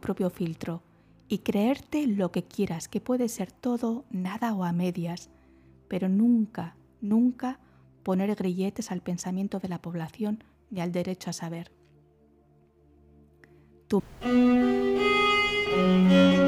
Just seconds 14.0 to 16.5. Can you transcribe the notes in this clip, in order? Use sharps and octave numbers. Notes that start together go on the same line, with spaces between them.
B3
G4
G#4
F#3
C#4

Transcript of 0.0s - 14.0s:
propio filtro y creerte lo que quieras, que puede ser todo, nada o a medias, pero nunca, nunca poner grilletes al pensamiento de la población ni al derecho a saber. Tu